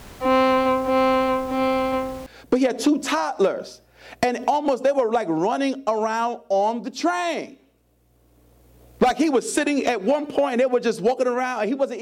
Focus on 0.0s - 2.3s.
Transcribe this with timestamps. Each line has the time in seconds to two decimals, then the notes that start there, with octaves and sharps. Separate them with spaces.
0.24 C4
0.86 C4
1.50 C4